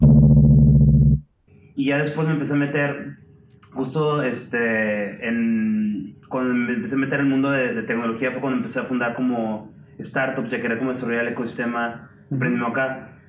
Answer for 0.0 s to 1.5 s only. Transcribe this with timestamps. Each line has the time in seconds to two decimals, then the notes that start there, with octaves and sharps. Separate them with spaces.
0.02 C2 D3 A3 A#3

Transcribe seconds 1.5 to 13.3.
Y ya después me empecé a meter, justo este, en, cuando me empecé a meter en el mundo de, tecnología fue cuando empecé a fundar como startups, ya quería como desarrollar el ecosistema emprendiendo acá.